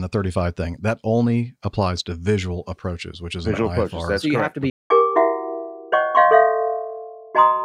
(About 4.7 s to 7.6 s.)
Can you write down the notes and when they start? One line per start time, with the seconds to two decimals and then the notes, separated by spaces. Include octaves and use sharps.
4.90 G4 A#4 G5 G#5 D6
5.16 E4 F#4 E5 F#5
5.92 C5 C#5 D#5 F#5 G5 C#6
6.15 C#5 D#5 F5 G5 C6 C#6
6.31 A4 C#5 E5 F5
7.35 F#4 D#5 G#5 A#5 C6 D#6